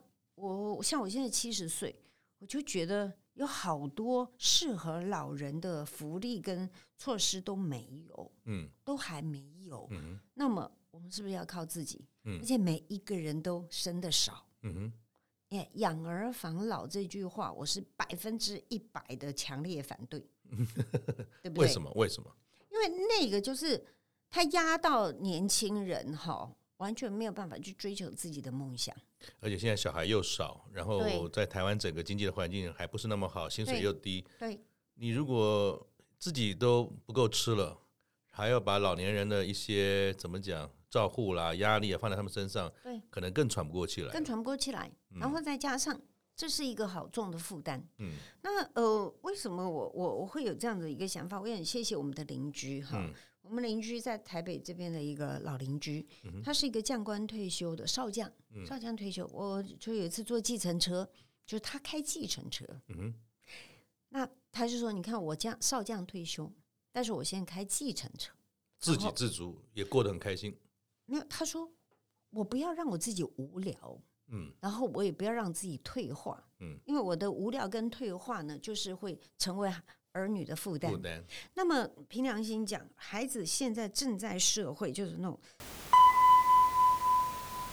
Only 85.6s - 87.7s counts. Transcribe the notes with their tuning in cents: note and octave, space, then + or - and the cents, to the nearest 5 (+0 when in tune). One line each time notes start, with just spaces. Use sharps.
B5 +25